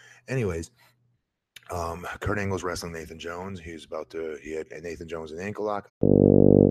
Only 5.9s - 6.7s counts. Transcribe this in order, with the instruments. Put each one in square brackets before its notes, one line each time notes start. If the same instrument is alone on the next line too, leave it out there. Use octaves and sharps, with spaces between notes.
[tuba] G1